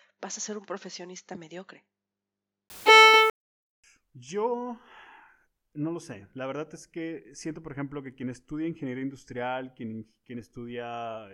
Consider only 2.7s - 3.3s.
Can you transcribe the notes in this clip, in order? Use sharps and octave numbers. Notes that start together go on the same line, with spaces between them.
A4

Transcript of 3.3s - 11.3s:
Yo no lo sé. La verdad es que siento, por ejemplo, que quien estudia ingeniería industrial, quien, quien estudia